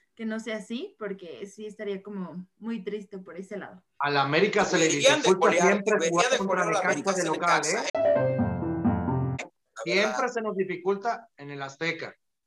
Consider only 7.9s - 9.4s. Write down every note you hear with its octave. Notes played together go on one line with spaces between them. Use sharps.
E5
D5
C3 C5
F2
E3
F2
C3